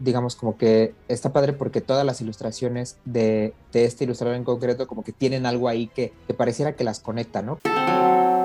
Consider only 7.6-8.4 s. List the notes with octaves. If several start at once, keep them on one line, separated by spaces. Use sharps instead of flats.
A4
C4
F#3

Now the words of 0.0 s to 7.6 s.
digamos, como que está padre porque todas las ilustraciones de, este ilustrador en concreto, como que tienen algo ahí que, pareciera que las conecta, ¿no?